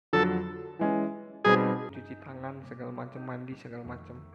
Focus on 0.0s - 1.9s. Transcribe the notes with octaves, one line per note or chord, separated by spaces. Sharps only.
F2 D3 F#3 A4
E3 G#3 C#4
B2 G3 C4 D#4 G#4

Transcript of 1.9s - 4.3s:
cuci tangan segala macam mandi segala macam